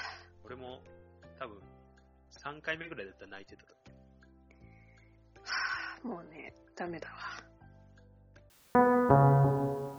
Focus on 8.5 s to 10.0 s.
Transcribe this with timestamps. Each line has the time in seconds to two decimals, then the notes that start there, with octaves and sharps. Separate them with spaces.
8.75 B3
9.10 C#3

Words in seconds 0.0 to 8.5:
俺も多分 3回目ぐらいだったら泣いてたはぁ、もうね、ダメだわ。